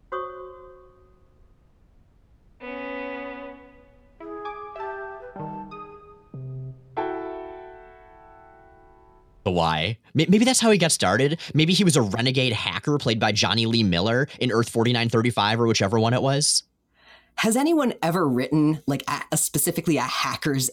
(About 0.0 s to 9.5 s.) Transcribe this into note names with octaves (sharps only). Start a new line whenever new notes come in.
F#4 C5 C#5 C#6 D#6
B3 C#4
E4 G#4
G#5 D6
G4 E5 A5
B4
D#3 G3 A5
G#4 D#6
C3
E4 F#4 A4 G5 A5